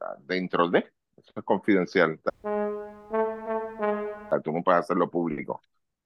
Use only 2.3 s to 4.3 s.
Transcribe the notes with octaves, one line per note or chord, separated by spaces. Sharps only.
G#3
A3
A3
G#3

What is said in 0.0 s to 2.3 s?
Dentro de eso es confidencial.